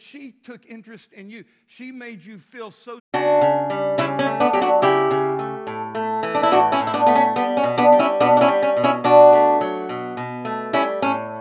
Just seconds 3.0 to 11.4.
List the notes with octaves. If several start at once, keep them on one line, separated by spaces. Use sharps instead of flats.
C#3 D4 F#4
C#3
G3
C#3 C#4 E4
C#4
A3
B3 D4
F#3 G4
D4 F#4
C#3 E4 G4
C#3
A3
A2
A3
E3
D4
E4
A2 D4 F#4
C#4 E4
A2
E4
B3 D4
A3 B3
C#4
G3 B3
C#4
B2
B3 D4
G3
C#4 E4
B2 B3 D4
D4
C#4 E4
G3
C#4
B2
C#4 E4
B2 D4 F#4
A3
F#3
B2
B2
A3
G3 C#4 E4
A2 C#4